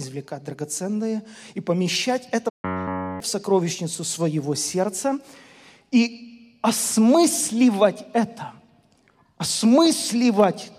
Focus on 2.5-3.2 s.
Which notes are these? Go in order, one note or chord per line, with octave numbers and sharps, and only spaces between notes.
F#2
F#2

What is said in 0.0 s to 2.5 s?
извлекать драгоценное и помещать это